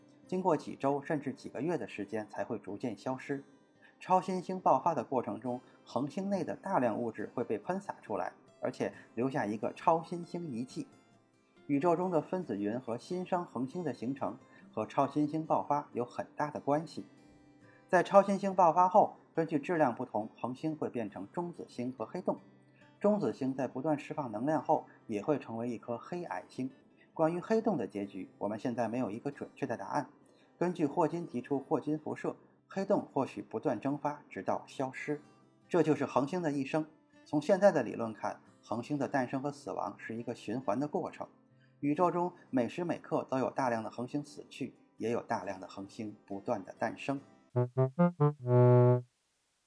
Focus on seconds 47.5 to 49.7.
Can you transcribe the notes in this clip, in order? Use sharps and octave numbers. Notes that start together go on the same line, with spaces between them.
B2
C3
F3
D3
B2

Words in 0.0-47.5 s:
经过几周甚至几个月的时间才会逐渐消失。超新星爆发的过程中，恒星内的大量物质会被喷洒出来，而且留下一个超新星遗迹。宇宙中的分子云和新生恒星的形成和超新星爆发有很大的关系。在超新星爆发后，根据质量不同，恒星会变成中子星和黑洞。中子星在不断释放能量后，也会成为一颗黑矮星。关于黑洞的结局，我们现在没有一个准确的答案。根据霍金提出霍金辐射，黑洞或许不断蒸发，直到消失。这就是恒星的一生。从现在的理论看，恒星的诞生和死亡是一个循环的过程。宇宙中每时每刻都有大量的恒星死去，也有大量的恒星不断的诞生。